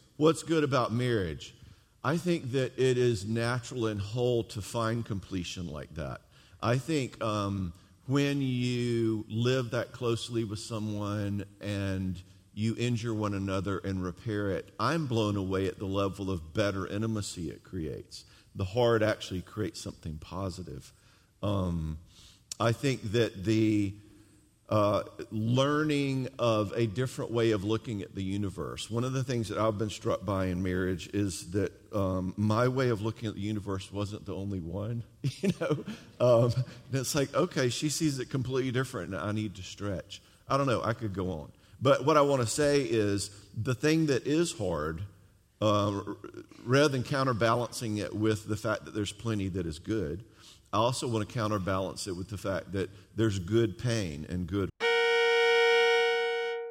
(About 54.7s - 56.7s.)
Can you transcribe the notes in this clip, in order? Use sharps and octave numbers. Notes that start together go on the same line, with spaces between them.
A#4 F#5